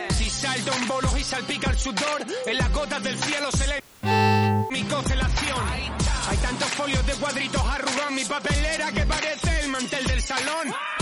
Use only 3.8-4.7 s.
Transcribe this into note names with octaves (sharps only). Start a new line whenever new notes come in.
G#2 G4 A4